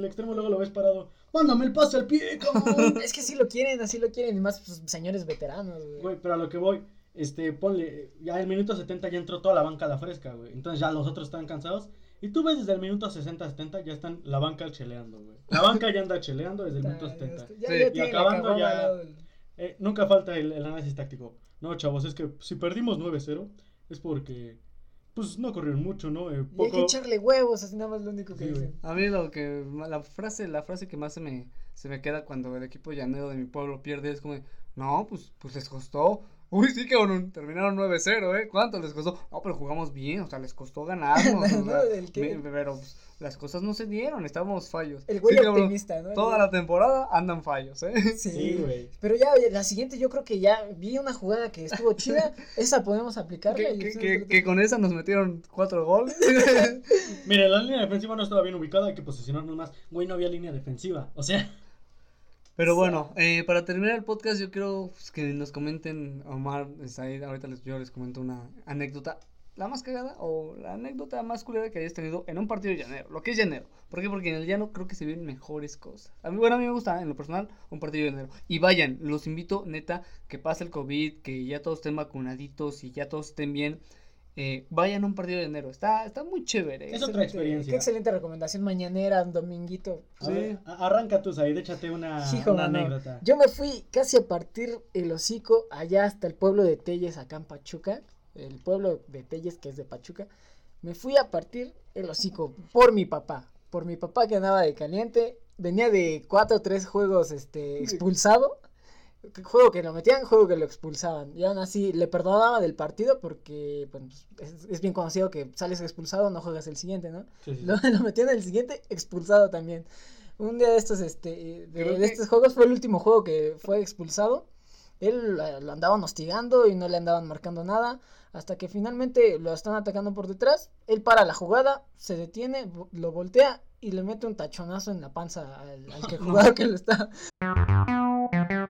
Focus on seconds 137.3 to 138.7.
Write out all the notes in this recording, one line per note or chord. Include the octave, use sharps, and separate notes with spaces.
F#3
F2
G2
B3
F3
G3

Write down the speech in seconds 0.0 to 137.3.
El extremo luego lo ves parado. ¡Mándame el pase al pie, cabrón! es que así lo quieren, así lo quieren y más pues, señores veteranos, güey. Güey, pero a lo que voy, este, ponle, ya el minuto 70 ya entró toda la banca a la fresca, güey. Entonces ya los otros están cansados. Y tú ves desde el minuto 60-70 ya están la banca cheleando, güey. La banca ya anda cheleando desde el minuto 70. Ya, Sí, ya y acabando ya- Eh, nunca falta el, el análisis táctico. No, chavos, es que si perdimos 9-0 es porque pues no corrieron mucho, ¿no? Eh, Y hay poco... que echarle huevos, así nada más lo único que Sí, dicen. A mí lo que la frase la frase que más se me se me queda cuando el equipo llanero de mi pueblo pierde es como de, no, pues pues les costó. Uy, sí cabrón, terminaron 9-0, ¿eh? ¿Cuánto les costó? No, pero jugamos bien, o sea, les costó ganarnos, o No, sea, el que- me- pero pues, las cosas no se dieron, estábamos fallos. El güey Sí, cabrón, optimista, ¿no? Toda la temporada andan fallos, ¿eh? Sí, güey. Pero ya, oye, la siguiente yo creo que ya vi una jugada que estuvo chida. esa podemos aplicarla. Que, y que, que- que con esa nos metieron cuatro goles. Mire, la línea defensiva no estaba bien ubicada, hay que posicionarnos más. Güey, no había línea defensiva. O sea, Pero bueno, eh, para terminar el podcast, yo quiero pues, que nos comenten, Omar, Said, ahorita les, yo les comento una anécdota, la más cagada o la anécdota más culera que hayas tenido en un partido llanero. Lo que es llanero. ¿Por qué? Porque en el llano creo que se ven mejores cosas. A mí, bueno, a mí me gusta, en lo personal, un partido llanero. Y vayan, los invito, neta, que pase el COVID, que ya todos estén vacunaditos y ya todos estén bien. Eh, vayan a un partido llanero. Está, está muy chévere. Es otra experiencia. Qué excelente recomendación. Mañanera, dominguito. ver, a- arranca tú, Said, échate una, Hijo, una anécdota. Yo me fui casi a partir el hocico allá hasta el pueblo de Telles, acá en Pachuca. El pueblo de Telles, que es de Pachuca. Me fui a partir el hocico por mi papá. Por mi papá que andaba de caliente. Venía de cuatro o tres juegos este, expulsado. Juego que lo metían, juego que lo expulsaban. Y aún así le perdonaba del partido porque pues, es, es bien conocido que sales expulsado, no juegas el siguiente, ¿no? Sí, sí. Lo, lo metían el siguiente, expulsado también. Un día de estos, este, de, Creo de que- estos juegos fue el último juego que fue expulsado. Él eh, lo andaban hostigando y no le andaban marcando nada. Hasta que finalmente lo están atacando por detrás. Él para la jugada, se detiene, lo voltea y le mete un tachonazo en la panza al, al que jugaba que lo está,